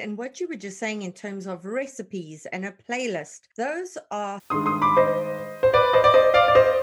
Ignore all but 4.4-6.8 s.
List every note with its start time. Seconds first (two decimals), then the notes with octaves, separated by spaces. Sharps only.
4.50 G2 D#3 G#3 C6 D#6
4.66 C6 D#6
4.82 B5 D6
4.97 C5 D#5
5.63 C5
5.73 B4 D5
5.93 C5 D#5
6.04 D5
6.14 C5 D#5
6.34 D5 F5
6.48 D5
6.55 C5 D#5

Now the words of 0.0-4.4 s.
And what you were just saying in terms of recipes and a playlist, those are